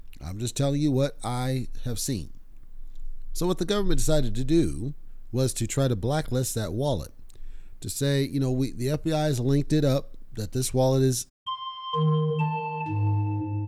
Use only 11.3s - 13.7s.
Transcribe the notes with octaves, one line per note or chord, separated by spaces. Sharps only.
C6
D#3
A5
G#2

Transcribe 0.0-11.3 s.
I'm just telling you what I have seen. So, what the government decided to do was to try to blacklist that wallet. To say, you know, we the FBI has linked it up that this wallet is